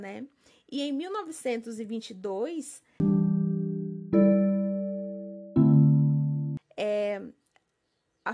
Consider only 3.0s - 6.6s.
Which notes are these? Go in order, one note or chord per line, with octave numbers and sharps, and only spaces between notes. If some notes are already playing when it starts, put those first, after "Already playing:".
Already playing: E3 G3 D4 G4
G3 E4 A4 D5
D3 A3 C4 E4